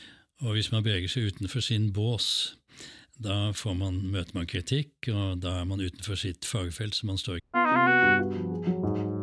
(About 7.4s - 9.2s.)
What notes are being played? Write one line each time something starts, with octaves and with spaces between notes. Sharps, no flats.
B3 F4
D#4
C3 F4
B3 F#4
G2
F#4
F3
G#4
F#3
G#2